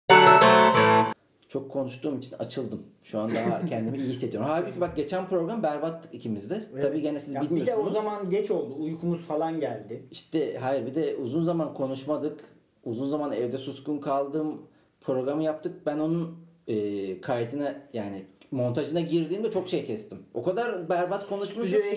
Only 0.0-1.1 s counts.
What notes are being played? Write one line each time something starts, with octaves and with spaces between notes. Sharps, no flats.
D3 F#3 A3 F#5
E5
B2 F#3 A3 C5
A2 E3 A3